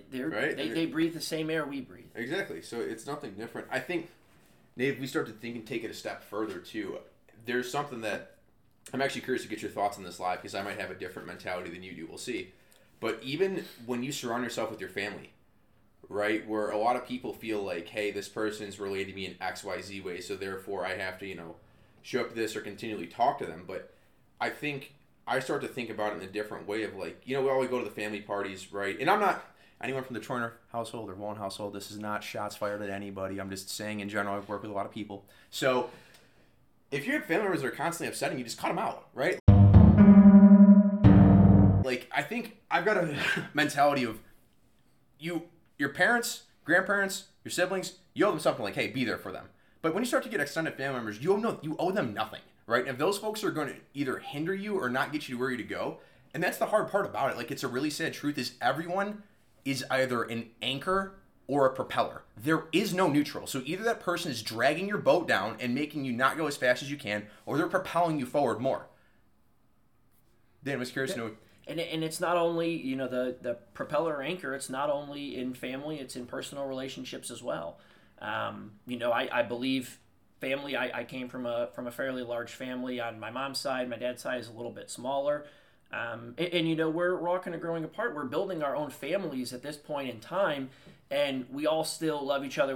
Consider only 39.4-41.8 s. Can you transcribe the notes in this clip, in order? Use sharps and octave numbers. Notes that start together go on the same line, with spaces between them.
G2
D#2 G#2 F3
G3 G#3
A#1 G2 D3 D#3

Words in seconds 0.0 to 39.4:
Yeah, right? They, they breathe the same air we breathe. Exactly. So it's nothing different. I think, Nate, we start to think and take it a step further too, there's something that I'm actually curious to get your thoughts on this live because I might have a different mentality than you do. We'll see. But even when you surround yourself with your family, right? Where a lot of people feel like, hey, this person's related to me in X, Y, Z way, so therefore I have to, you know, show up to this or continually talk to them. But I think I start to think about it in a different way of like, you know, we always go to the family parties, right? And I'm not anyone from the Troiner household or Vaughn household. This is not shots fired at anybody. I'm just saying in general, I've worked with a lot of people. So if you have family members that are constantly upsetting you, just cut them out, right?